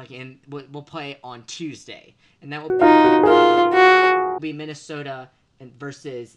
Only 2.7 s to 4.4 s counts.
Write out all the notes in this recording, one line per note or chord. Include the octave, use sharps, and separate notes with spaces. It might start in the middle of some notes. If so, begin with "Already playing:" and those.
Already playing: F#4
D#4 F4
F#4
G#4
F4 A#4
F#4